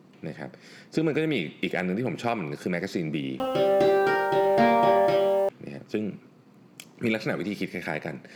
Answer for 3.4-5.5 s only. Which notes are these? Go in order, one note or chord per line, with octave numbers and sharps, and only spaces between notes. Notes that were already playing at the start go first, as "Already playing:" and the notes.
Already playing: C4
G3
G4
A#4
G3
A#3
G3
G3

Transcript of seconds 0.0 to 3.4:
นะครับ ซึ่งมันก็จะมีอีกอันนึงที่ผมชอบเหมือนคือ Magazine B